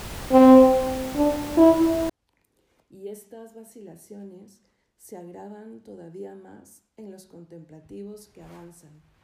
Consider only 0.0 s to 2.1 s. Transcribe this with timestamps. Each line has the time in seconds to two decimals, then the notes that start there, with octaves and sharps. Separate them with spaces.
0.32 C4
1.16 D4
1.57 E4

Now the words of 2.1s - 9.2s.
Y estas vacilaciones se agravan todavía más en los contemplativos que avanzan,